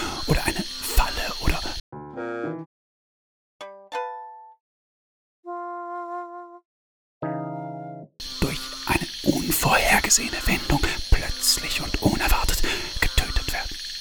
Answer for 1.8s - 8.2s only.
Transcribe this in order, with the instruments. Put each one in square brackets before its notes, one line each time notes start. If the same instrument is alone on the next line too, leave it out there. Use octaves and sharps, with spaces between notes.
[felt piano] D2
[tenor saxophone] A#2 [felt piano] C4 A#4
[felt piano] D#3 E3
[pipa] G3
B4 F5 A5
[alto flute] F4
[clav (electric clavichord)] C#3 E3 D#4 [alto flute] F5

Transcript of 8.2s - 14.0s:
durch eine unvorhergesehene Wendung plötzlich und unerwartet getötet werden.